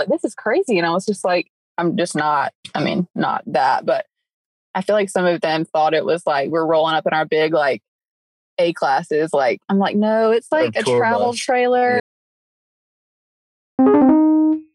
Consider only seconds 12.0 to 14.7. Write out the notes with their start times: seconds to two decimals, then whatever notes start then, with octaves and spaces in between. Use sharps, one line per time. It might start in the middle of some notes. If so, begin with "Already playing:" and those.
13.79 C4
13.86 G#4
13.94 D4
14.01 C4
14.09 D#4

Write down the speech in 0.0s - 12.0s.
Like this is crazy. And I was just like, I'm just not. I mean, not that, but I feel like some of them thought it was like we're rolling up in our big like A classes. Like I'm like, no, it's like a travel bus. trailer.